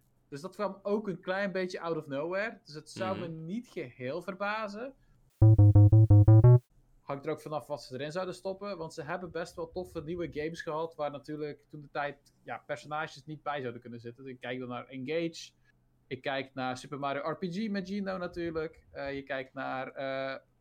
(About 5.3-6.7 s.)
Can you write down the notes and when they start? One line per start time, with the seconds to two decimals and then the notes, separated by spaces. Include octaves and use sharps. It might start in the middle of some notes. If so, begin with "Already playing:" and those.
5.42 A2
5.58 G#2
5.75 G#2
5.92 A2
6.10 G#2
6.28 A2
6.44 B2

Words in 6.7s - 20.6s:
Hangt er ook vanaf wat ze erin zouden stoppen. Want ze hebben best wel toffe nieuwe games gehad. Waar natuurlijk toen de tijd ja, personages niet bij zouden kunnen zitten. Ik kijk dan naar Engage. Ik kijk naar Super Mario RPG met Gino natuurlijk. Eh, je kijkt naar eh,